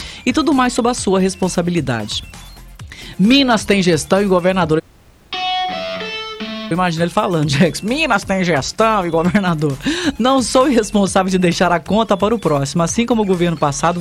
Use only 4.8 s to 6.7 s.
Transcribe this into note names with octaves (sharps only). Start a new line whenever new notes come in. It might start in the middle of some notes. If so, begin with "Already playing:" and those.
F#4
F#2 E5
A4
A3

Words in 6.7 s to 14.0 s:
Imagina ele falando, Jax. Minas tem gestão e governador. Não sou irresponsável de deixar a conta para o próximo, assim como o governo passado